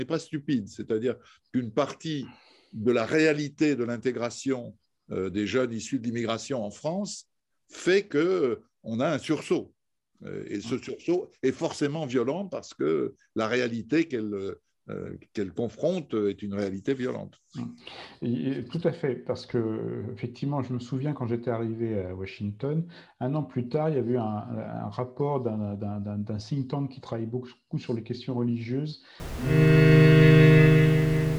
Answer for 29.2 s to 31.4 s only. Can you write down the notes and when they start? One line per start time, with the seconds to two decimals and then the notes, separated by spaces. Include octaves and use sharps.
29.43 C3 D#3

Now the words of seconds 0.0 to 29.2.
pas stupide. C'est-à-dire qu'une partie de la réalité de l'intégration euh, des jeunes issus de l'immigration en France fait que euh, on a un sursaut. Euh, et ce sursaut est forcément violent parce que la réalité qu'elle qu'elle confronte est une réalité violente. tout à fait, parce que effectivement, je me souviens quand j'étais arrivé à Washington, un an plus tard, il y avait eu un, rapport d'un think tank qui travaille beaucoup sur les questions religieuses,